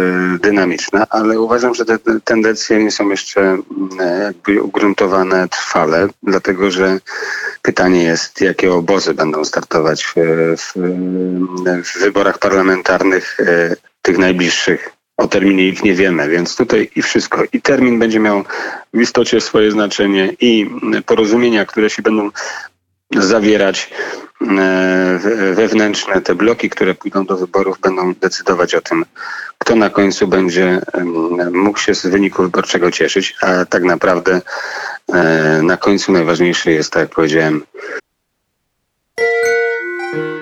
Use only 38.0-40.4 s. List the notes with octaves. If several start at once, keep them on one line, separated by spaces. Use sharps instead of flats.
A#4 F5 B6
F#6 C#7
F4
G5
D#3